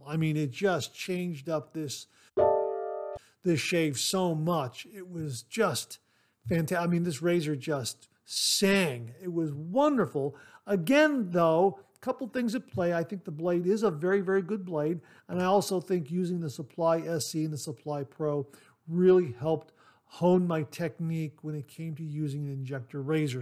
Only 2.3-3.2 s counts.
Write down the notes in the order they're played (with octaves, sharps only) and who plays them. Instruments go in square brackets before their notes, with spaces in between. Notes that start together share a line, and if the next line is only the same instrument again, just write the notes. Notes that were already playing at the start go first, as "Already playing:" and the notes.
[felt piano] G4 A4 D5 D#5 F5 A5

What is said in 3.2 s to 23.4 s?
this shave so much. It was just fantastic. I mean, this razor just sang. It was wonderful. Again, though, a couple things at play. I think the blade is a very, very good blade. And I also think using the Supply SE and the Supply Pro really helped hone my technique when it came to using an injector razor.